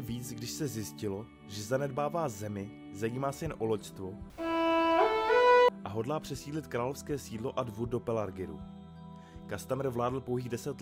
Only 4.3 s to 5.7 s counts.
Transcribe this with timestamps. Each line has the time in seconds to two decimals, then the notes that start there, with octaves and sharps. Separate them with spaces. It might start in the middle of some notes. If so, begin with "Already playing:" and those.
4.41 E4
4.99 A4
5.29 B4